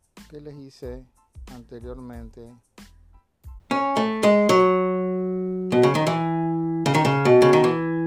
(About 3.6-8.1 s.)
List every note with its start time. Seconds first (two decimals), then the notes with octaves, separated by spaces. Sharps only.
3.71 C#4
3.97 A3
4.23 G#3
4.49 F#3
5.72 B2
5.83 C#3
5.95 D#3
6.07 E3
6.86 C#3
6.94 D#3
7.05 C#3
7.25 B2
7.42 C#3
7.53 D#3
7.64 E3